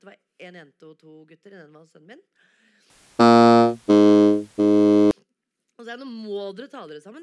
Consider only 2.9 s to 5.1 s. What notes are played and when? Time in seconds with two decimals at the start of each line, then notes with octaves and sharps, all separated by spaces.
3.19 A#2
3.89 G#2
4.59 G#2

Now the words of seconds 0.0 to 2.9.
Det var én jente og to gutter. Den var sønnen min.